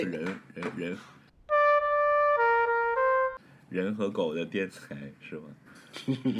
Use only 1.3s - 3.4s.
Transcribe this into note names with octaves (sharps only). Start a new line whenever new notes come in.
D5
D5
A#4
A#4
C5